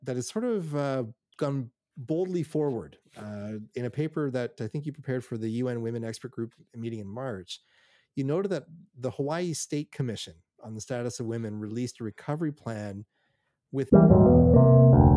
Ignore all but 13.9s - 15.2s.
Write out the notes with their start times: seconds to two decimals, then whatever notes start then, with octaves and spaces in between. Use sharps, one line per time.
13.92 E3 G3 A#3
14.10 D#1 G#2 F#3
14.26 B1 E2 B3
14.54 C3 A#3
14.93 F1 D2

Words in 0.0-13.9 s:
that has sort of uh, gone boldly forward uh, in a paper that I think you prepared for the UN Women Expert Group meeting in March. You noted that the Hawaii State Commission on the Status of Women released a recovery plan with